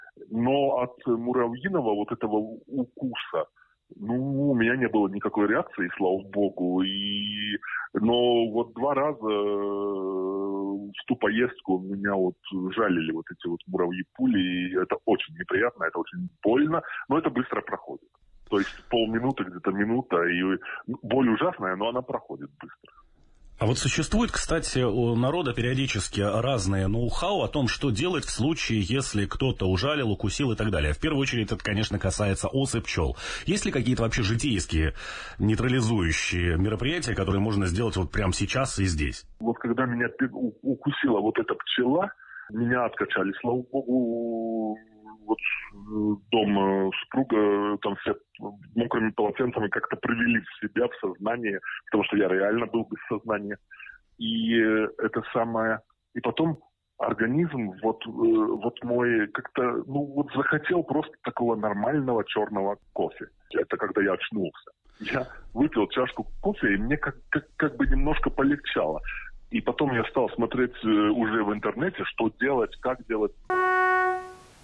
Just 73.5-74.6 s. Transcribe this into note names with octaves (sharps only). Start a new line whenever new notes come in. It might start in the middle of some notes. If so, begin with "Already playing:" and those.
Already playing: F#4